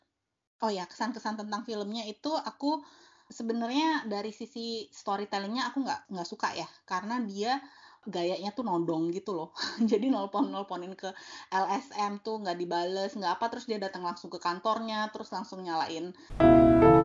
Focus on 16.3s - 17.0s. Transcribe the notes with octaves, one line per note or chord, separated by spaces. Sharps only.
C#2 B2 E4
C#3 E3 A4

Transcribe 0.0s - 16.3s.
Oh ya kesan-kesan tentang filmnya itu aku sebenarnya dari sisi storytellingnya aku nggak nggak suka ya. Karena dia gayanya tuh nodong gitu loh. Jadi nelpon nelponin ke LSM tuh nggak dibales nggak apa. Terus dia datang langsung ke kantornya terus langsung nyalain